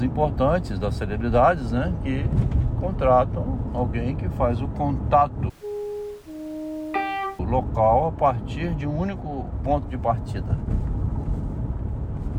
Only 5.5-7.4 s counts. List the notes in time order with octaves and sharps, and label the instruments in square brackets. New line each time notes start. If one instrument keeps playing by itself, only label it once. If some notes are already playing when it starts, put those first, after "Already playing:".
[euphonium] G#4
D#4
[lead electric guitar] G4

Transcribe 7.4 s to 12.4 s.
local a partir de um único ponto de partida.